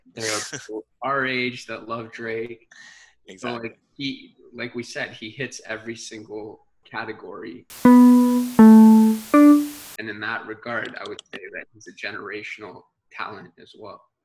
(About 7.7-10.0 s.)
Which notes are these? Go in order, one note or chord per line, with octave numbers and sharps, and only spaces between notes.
B3
A3
D4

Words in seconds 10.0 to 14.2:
And in that regard, I would say that he's a generational talent as well.